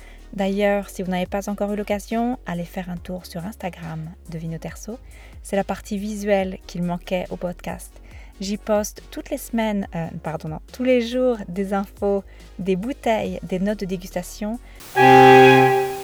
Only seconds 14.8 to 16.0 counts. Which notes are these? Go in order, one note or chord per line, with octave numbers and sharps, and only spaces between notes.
C3 G4 G#5